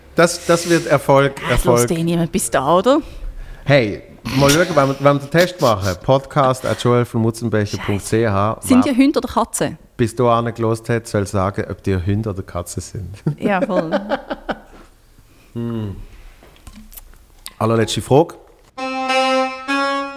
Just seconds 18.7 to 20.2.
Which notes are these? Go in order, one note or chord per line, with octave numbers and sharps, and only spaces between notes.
C4
C4
C#4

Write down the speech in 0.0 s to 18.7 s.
Das, das wird Erfolg. Lässt Erfolg. eh niemand bis da, oder? Hey, mal schauen, wenn wir, wenn wir den Test machen. Podcast at joelvonmutzenbecher.ch. Sind die Hunde oder Katzen? bis dahin gelost hat, soll sagen, ob die Hunde oder Katzen sind. Ja, voll. Allerletzte Frage.